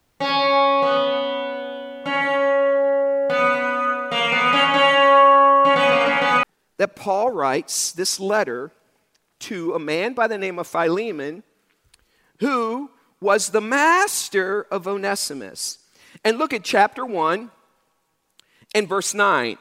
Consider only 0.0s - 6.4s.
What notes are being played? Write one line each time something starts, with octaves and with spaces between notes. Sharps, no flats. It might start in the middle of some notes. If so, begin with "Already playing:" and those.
C#4
B3
C#4
B3
A#3
B3
C#4
C#4
C#4
B3
A#3
C#4
B3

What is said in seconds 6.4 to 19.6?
that Paul writes, this letter to a man by the name of Philemon who was the master of Onesimus. And look at chapter 1 and verse 9.